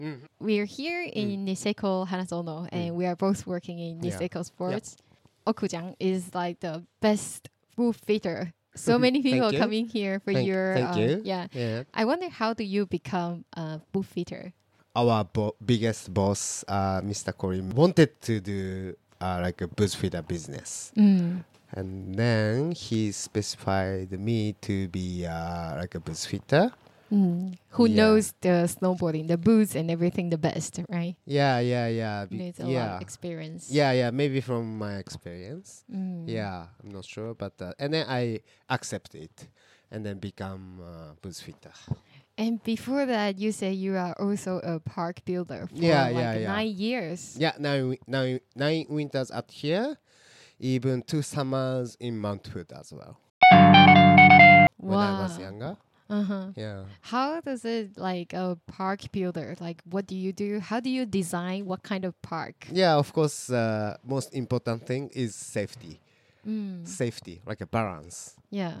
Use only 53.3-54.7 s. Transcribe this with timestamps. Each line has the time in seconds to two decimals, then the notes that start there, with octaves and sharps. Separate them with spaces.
53.43 F#5
53.51 G2 D3 F#3 F5
53.74 G5
53.88 F#5
53.96 F5
54.18 F#5
54.30 F#5
54.39 F5